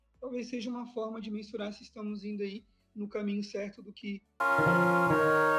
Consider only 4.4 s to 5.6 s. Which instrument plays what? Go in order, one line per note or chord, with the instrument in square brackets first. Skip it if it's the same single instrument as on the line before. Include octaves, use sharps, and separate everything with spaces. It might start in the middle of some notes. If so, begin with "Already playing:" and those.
Already playing: [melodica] C#4 F4 A#4
[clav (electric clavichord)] D#3
F3
[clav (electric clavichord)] D#3 [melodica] D#4 A#4 C#5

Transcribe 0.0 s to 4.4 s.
talvez seja uma forma de mensurar se estamos indo aí no caminho certo do que